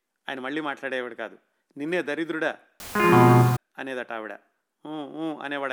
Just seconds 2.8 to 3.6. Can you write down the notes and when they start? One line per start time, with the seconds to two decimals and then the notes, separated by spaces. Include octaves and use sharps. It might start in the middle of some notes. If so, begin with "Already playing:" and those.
2.95 G#3
3.00 F4
3.04 F3
3.08 C4
3.12 B2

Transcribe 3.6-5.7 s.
అనేదట ఆవిడ. అనేవాడు